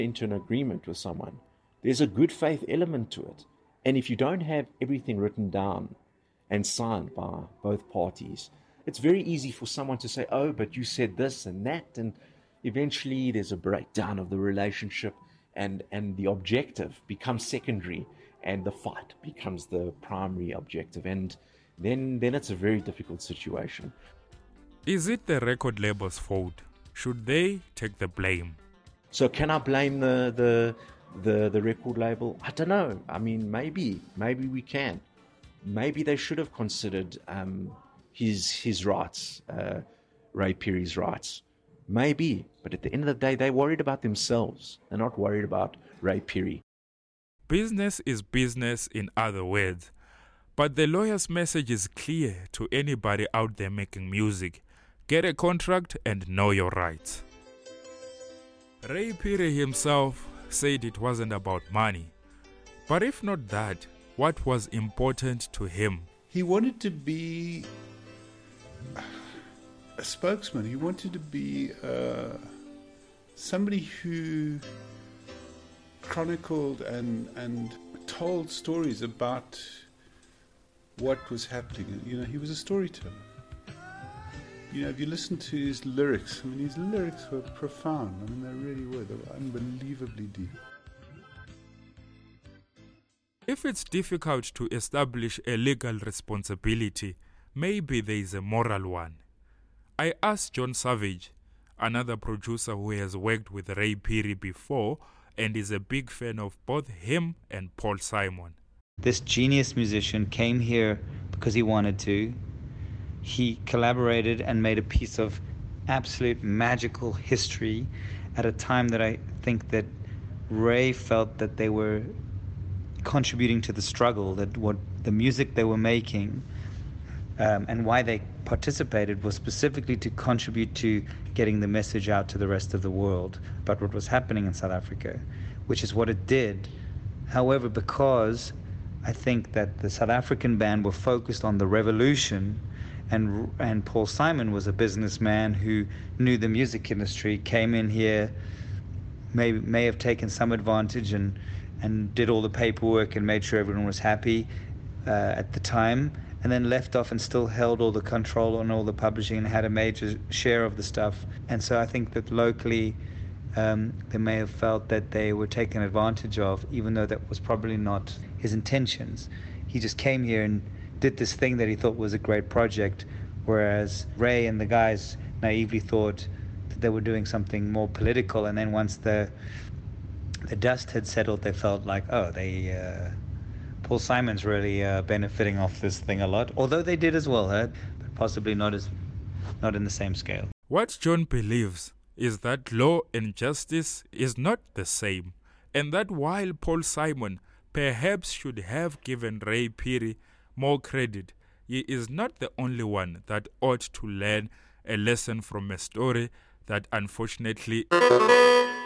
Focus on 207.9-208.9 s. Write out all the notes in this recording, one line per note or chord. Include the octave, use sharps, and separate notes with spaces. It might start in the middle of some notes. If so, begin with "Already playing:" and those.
F3
B3
B2
A3
B3